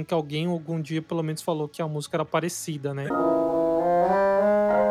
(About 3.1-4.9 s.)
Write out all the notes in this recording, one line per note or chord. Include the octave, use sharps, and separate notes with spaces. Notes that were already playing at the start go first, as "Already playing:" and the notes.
Already playing: C#4 F4 A#4 D#5
E3
E3
F3
F#3
G3
G#3
C5 F5 A#5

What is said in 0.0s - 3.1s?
que alguém algum dia pelo menos falou que a música era parecida, né?